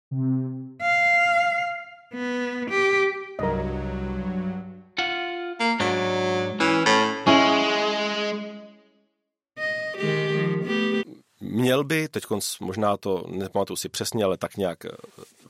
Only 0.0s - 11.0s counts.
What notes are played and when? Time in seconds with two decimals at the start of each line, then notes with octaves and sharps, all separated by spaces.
0.11 C3
0.82 F5
2.14 B3
2.70 G4
3.39 C2 G2 F#3 A#4 D#5
4.98 F4 F#5
5.60 A#3
5.80 G#2 F#3 D4
6.60 E3 C#4
6.86 A2
7.27 G#3 C#4 E4 F#5
9.58 D#5
9.98 D#3 G#3 G4
10.33 D#3 F3
10.64 A3 B3 G4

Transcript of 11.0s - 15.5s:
měl by, teď možná to nepamatuju si přesně, ale tak nějak uh,